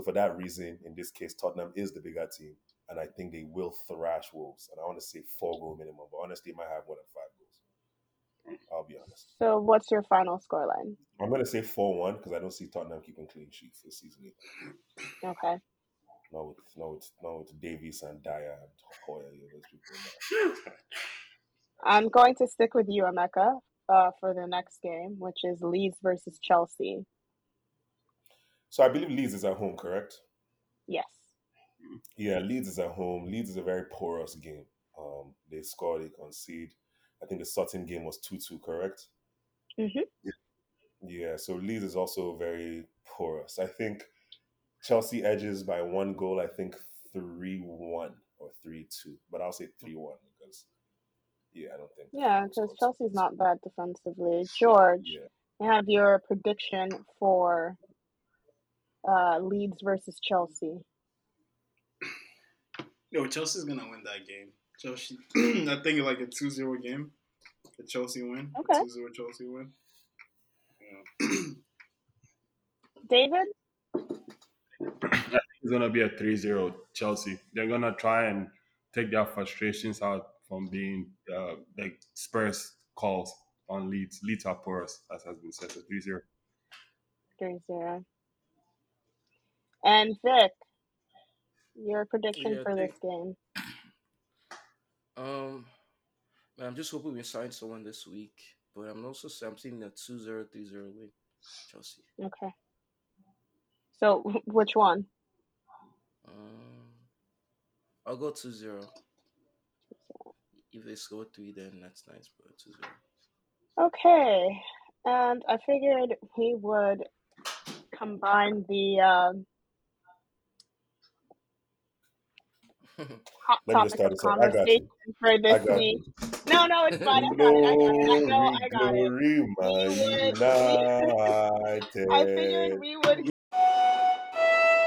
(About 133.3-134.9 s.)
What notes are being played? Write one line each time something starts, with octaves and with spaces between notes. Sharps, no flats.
F#5
E5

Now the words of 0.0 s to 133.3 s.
for that reason, in this case, Tottenham is the bigger team, and I think they will thrash Wolves. And I want to say four goal minimum, but honestly, it might have more than five I'll be honest. So, what's your final scoreline? I'm going to say 4 1 because I don't see Tottenham keeping clean sheets this season either. Okay. No, with, no, with, no, with Davies and Dier and Hoyle. Those people. I'm going to stick with you, Emeka, uh, for the next game, which is Leeds versus Chelsea. So, I believe Leeds is at home, correct? Yes. Yeah, Leeds is at home. Leeds is a very porous game. Um, they score, they concede. I think the Sutton game was 2 2, correct? Mm-hmm. Yeah, so Leeds is also very porous. I think Chelsea edges by one goal, I think 3 1 or 3 2, but I'll say 3 1 because, yeah, I don't think. Yeah, because Chelsea's not bad defensively. George, yeah. I have your prediction for uh, Leeds versus Chelsea. No, Chelsea's going to win that game. Chelsea. I think like a 2-0 game. The Chelsea win. Okay. 2-0 Chelsea win. Yeah. David? I think it's gonna be a 3-0 Chelsea. They're gonna try and take their frustrations out from being uh, the Spurs calls on Leeds. Leeds are porous, as has been said. So 3-0. 3-0. And Vic, your prediction yeah, for this game? Um, man, I'm just hoping we sign someone this week. But I'm also I'm seeing a 2-0, 3-0 win, Chelsea. Okay. So which one? Um, I'll go 2-0. If they score three, then that's nice. But 2-0. Okay, and I figured we would combine the. Um, hot Let topic of conversation for this week. No, no, it's fine. I got it. I got it. I know. I got it. I figured we would